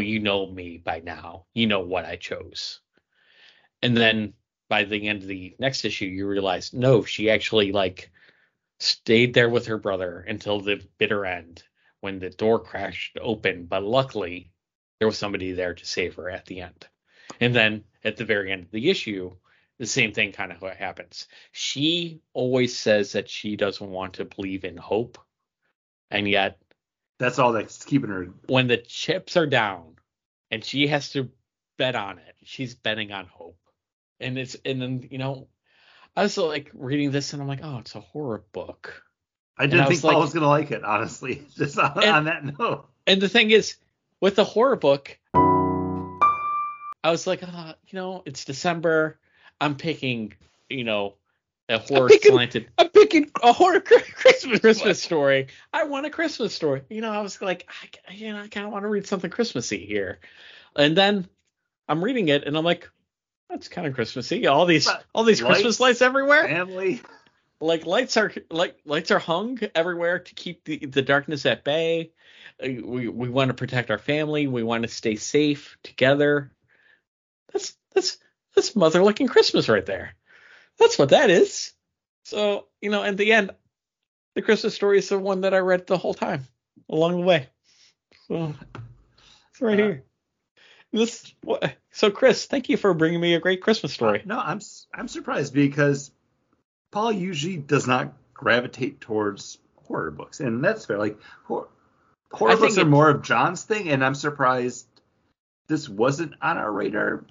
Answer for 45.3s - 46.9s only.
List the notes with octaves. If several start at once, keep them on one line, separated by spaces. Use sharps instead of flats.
F#2 D#3 F#3 B5
D6